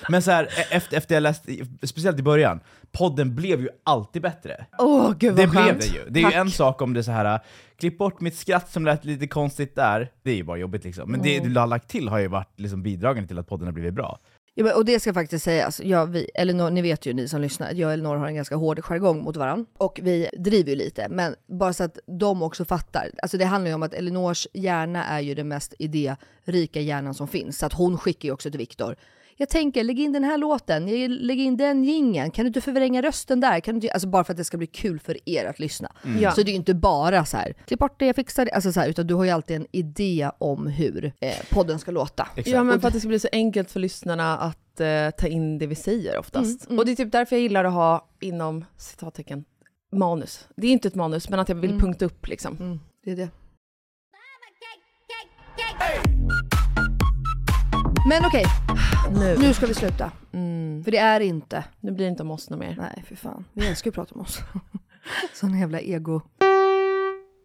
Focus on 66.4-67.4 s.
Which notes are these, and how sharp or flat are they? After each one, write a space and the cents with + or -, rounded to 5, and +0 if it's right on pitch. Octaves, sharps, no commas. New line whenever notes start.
G4 -35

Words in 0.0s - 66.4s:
Men så här, e- efter, efter jag läst, speciellt i början, podden blev ju alltid bättre. Åh gud Det vad blev skönt. det ju. Det är Tack. ju en sak om det så här klipp bort mitt skratt som lät lite konstigt där, det är ju bara jobbigt liksom. Men det du har lagt till har ju varit liksom bidragande till att podden har blivit bra. Ja, och det ska faktiskt sägas, alltså, jag, vi, Elinor, ni vet ju ni som lyssnar, att jag och Elinor har en ganska hård jargong mot varandra. Och vi driver ju lite, men bara så att de också fattar. Alltså det handlar ju om att Elinors hjärna är ju den mest idérika hjärnan som finns. Så att hon skickar ju också till Viktor. Jag tänker, lägg in den här låten, jag- lägg in den jingeln, kan du inte förvränga rösten där? Kan du inte, alltså bara för att det ska bli kul för er att lyssna. Ja. Så det är ju inte bara så här, klipp bort det, jag fixar det, alltså så här, utan du har ju alltid en idé om hur eh, podden ska låta. Exakt. Ja men för att det ska bli så enkelt för lyssnarna att eh, ta in det vi säger oftast. Och det är typ därför jag gillar att ha inom citattecken manus. Det är inte ett manus men att jag vill punkta upp liksom. Mm, det är det. Men okej, Nu. nu ska vi sluta. Mm. För det är inte, Nu blir det inte om oss något mer. nej för fan, vi älskar ju att prata om oss. Sån jävla ego.